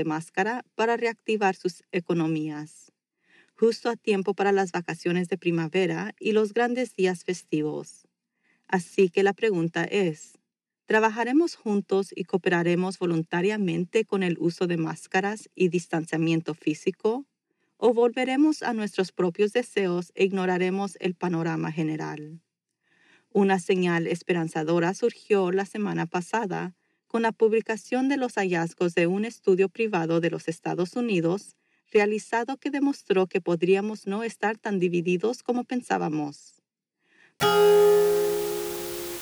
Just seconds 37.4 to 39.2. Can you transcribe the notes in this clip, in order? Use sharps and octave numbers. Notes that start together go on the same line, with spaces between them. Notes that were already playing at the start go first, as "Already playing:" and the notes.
F3 G#4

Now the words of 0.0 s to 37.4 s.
máscara para reactivar sus economías, justo a tiempo para las vacaciones de primavera y los grandes días festivos. Así que la pregunta es, ¿trabajaremos juntos y cooperaremos voluntariamente con el uso de máscaras y distanciamiento físico? O volveremos a nuestros propios deseos e ignoraremos el panorama general. Una señal esperanzadora surgió la semana pasada con la publicación de los hallazgos de un estudio privado de los Estados Unidos realizado que demostró que podríamos no estar tan divididos como pensábamos.